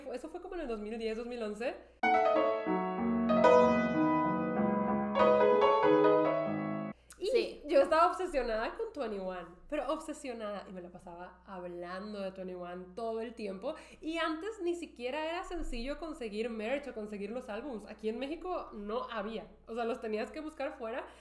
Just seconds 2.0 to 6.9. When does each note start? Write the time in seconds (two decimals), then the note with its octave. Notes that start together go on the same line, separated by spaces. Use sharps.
2.03 A3 F#5
2.14 E5
2.25 D#5
2.35 A3 C#5 E5
2.66 F#3
2.98 D#2
3.29 F#1 D#5
3.37 E5
3.44 B4 D#5
3.61 E2
3.93 D#3
4.24 F#1
4.56 C#2
4.88 C#2
5.15 C#5
5.19 C#2 B4 D#5
5.40 G#4 B4
5.51 A3
5.61 A4 C#5
5.83 D#3 G#4 B4
6.04 B4 D#5
6.14 D#3
6.25 C#5 E5
6.46 G#1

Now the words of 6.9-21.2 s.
Y Sí. yo estaba obsesionada con 21, pero obsesionada y me la pasaba hablando de 21 todo el tiempo. Y antes ni siquiera era sencillo conseguir merch o conseguir los álbums. Aquí en México no había, o sea, los tenías que buscar fuera.